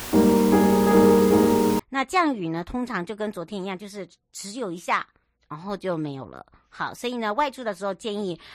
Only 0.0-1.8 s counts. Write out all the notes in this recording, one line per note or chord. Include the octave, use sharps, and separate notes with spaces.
G#2 G3 A#3
G#2 G3 A#3 G#4
G#4
G#2 G3 A#3 A#4
G#2 G3 A#3 G#4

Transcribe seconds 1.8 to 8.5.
那降雨呢，通常就跟昨天一样，就是只有一下。然后就没有了。好，所以呢，外出的时候建议，